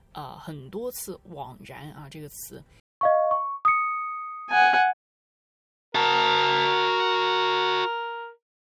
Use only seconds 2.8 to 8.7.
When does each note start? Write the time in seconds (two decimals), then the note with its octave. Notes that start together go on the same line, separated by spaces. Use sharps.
3.01 D#5 F5 C#6
3.31 C#6
3.65 D#6 C#7
4.50 F#5 G#5
5.95 F#4 A#4 A5